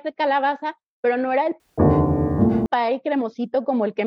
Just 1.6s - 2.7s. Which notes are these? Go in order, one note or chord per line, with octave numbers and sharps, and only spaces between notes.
F1 D#2 D3
C2 A#2 A3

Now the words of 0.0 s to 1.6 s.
de calabaza, pero no era el